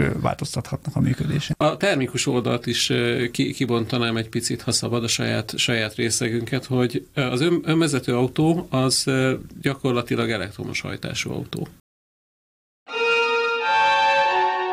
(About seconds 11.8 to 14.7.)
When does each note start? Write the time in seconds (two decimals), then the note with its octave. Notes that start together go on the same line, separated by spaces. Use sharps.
12.90 A#4 D#6 F6
13.63 C#5 G5 A5
14.28 F#4 A#5